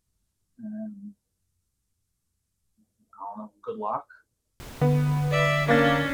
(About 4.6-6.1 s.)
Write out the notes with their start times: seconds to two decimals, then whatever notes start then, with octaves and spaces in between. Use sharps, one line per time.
4.81 D3 B3
5.31 D5 E5
5.68 A#3 C#4 D4 A6